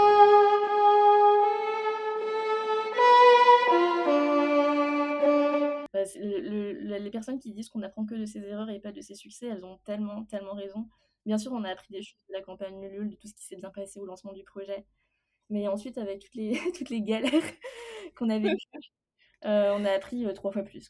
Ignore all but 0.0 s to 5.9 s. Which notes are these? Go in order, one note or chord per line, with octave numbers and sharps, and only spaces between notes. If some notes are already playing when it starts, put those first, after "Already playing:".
Already playing: G#4
G#4
A4
A4
B4
F4
D4
D4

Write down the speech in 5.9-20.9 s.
Bah, les personnes qui disent qu'on apprend que de ses erreurs et pas de ses succès, elles ont tellement, tellement raison. Bien sûr, on a appris des choses de la campagne Ulule, de tout ce qui s'est bien passé au lancement du projet. Mais ensuite, avec toutes les, toutes les galères qu'on a vécues, euh, on a appris euh, trois fois plus.